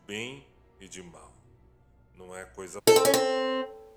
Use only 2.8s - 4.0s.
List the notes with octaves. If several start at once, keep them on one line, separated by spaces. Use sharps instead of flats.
A4
C4
C#4
C4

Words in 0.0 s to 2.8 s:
bem e de mal. Não é coisa